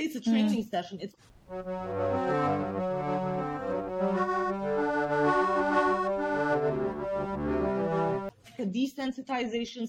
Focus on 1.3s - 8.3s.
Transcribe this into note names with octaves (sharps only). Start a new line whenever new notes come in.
F#3
F#3
G2
F#3
C4
D3
G2
F#3
F#3
D3
F#3
D3
C4
G2
F#3
F#3
G3
F#4
G3
G3
D3
D4
D3
D4
F#4
G3
D4
F#4
G3
G3
D4
D3
C3
D2
G3
G3
D2
D2
C3
G3
E3
G3
C3